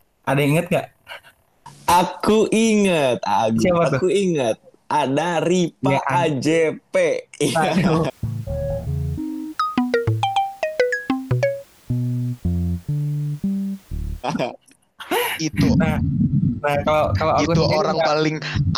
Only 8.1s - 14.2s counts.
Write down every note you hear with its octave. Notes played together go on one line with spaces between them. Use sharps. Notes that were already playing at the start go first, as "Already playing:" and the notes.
A2 C#3 E3
D#1 D2 C#5
D1 A#2 E3
E2 C#3
C4 D#4
D#6
B3
A#4
A2
G5
G5
D#5
B4
G#6
C4
B2
C#5
B2
F2
D3
G3
D1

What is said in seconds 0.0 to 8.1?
ada yang inget nggak Aku inget. Siapa tuh? Aku inget. Ada Ripa Ya, AJP.